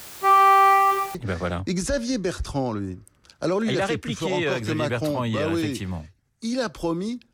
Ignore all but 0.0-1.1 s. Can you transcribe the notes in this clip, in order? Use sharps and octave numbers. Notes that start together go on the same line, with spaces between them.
G4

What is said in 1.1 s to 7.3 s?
Et, ben voilà. et Xavier Bertrand, lui. Alors lui, il, il a, a fait répliqué plus fort encore que Xavier Macron. Bertrand hier, Bah oui. effectivement. Il a promis